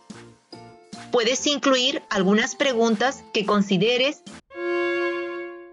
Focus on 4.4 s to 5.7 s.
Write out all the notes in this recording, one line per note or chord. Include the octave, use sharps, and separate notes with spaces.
F4 C#5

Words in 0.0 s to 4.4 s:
Puedes incluir algunas preguntas que consideres